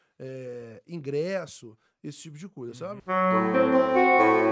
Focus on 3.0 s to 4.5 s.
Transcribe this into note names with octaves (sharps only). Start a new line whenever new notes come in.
F#3
A2
C4
C4
F#4
A2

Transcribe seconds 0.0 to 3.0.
é, ingresso, esse tipo de coisa, sabe?